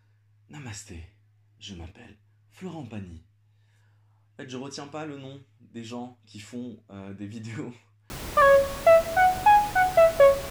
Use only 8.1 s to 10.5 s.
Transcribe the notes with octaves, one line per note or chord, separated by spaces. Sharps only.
D5
C#5
E5
F#5
G#5
F#5
E5
C#5